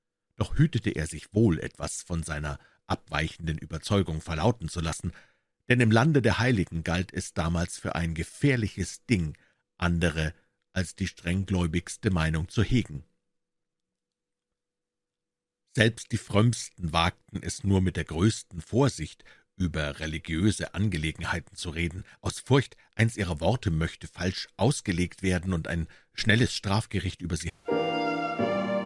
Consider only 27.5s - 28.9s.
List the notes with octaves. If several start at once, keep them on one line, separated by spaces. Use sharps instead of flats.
E3 A#3 D4 G4 A#4 F5
A#2 G3 A#3 D5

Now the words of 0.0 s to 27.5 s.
Doch hütete er sich wohl, etwas von seiner abweichenden Überzeugung verlauten zu lassen, denn im Lande der Heiligen galt es damals für ein gefährliches Ding, andere als die strenggläubigste Meinung zu hegen. Selbst die Frömmsten wagten es nur mit der größten Vorsicht, über religiöse Angelegenheiten zu reden, aus Furcht, eins ihrer Worte möchte falsch ausgelegt werden und ein schnelles Strafgericht über sie